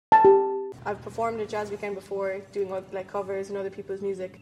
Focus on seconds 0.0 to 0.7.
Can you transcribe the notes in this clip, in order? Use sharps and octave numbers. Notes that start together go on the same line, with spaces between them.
A5
G4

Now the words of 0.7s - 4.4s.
I've performed at Jazz Weekend before, doing like covers and other people's music.